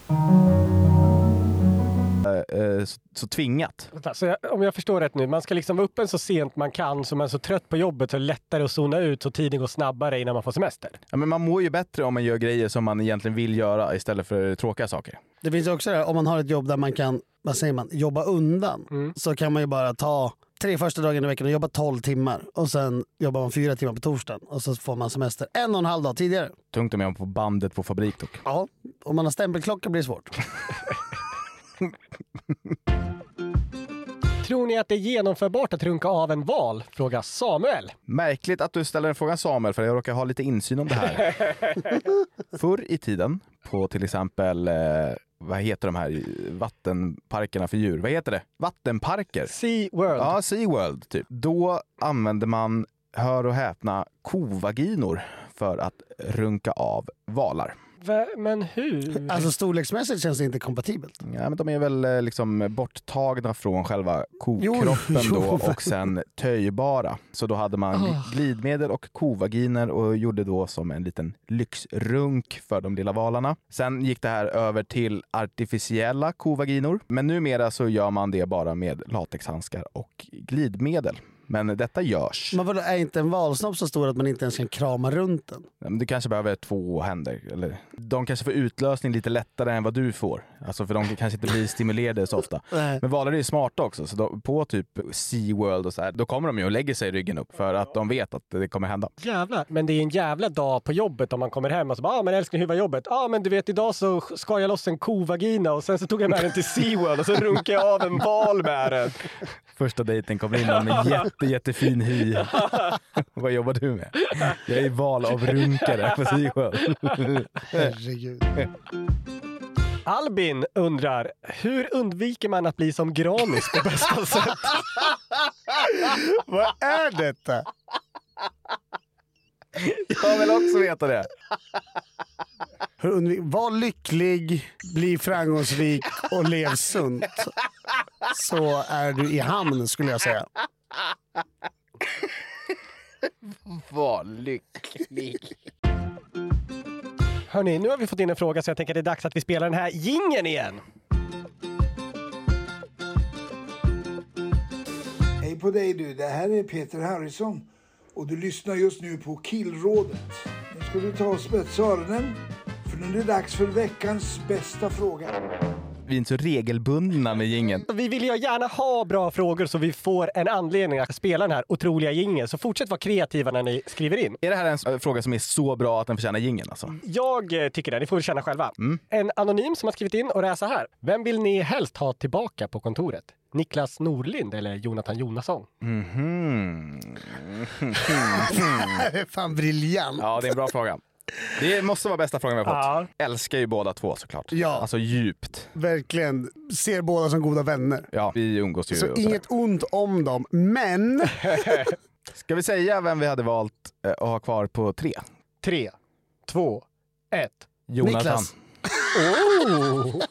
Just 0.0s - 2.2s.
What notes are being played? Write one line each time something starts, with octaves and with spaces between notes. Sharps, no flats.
D#3
F#3
F#2
F#2
D#3
A3
A3
A3
F#3
B3
B3